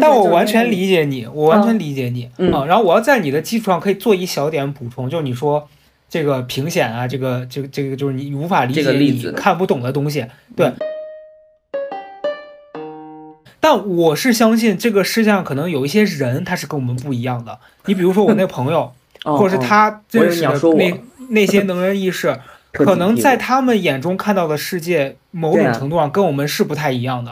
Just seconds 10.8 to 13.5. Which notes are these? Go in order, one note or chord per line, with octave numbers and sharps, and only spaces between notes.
D#5
C#5
G4
D5
D#3